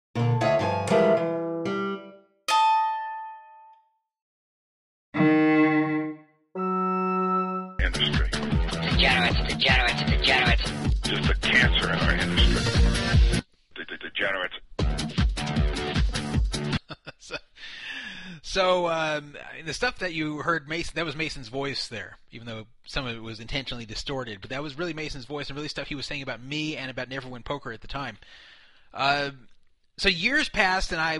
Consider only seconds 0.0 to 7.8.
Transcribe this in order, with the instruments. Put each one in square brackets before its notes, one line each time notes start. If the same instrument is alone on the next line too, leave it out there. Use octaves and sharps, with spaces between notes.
[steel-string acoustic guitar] A#2 D3
D2 F4 C#5 D#5 E5 F#5
G2 F3 G#5
E3 F3 G3 G#3 A#4 E5
E3
G3
[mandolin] D#5 A5
[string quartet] D#3
[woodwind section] F#3 E6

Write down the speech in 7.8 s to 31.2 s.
industry. Degenerates. Degenerates. Degenerates. Just a cancer in our industry. The, the degenerates. So um, the stuff that you heard, Mason, that was Mason's voice there, even though some of it was intentionally distorted. But that was really Mason's voice and really stuff he was saying about me and about Neverwin Poker at the time. Uh, so years passed, and I